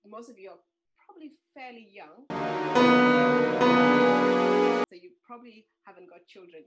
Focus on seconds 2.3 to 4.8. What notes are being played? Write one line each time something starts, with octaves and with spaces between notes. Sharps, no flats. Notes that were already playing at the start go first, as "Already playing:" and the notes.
Already playing: D#2 D3 F#3 A#3 D#4
B3
F#3 A#3 B3 D4 G#4 B4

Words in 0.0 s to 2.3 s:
most of you are probably fairly young,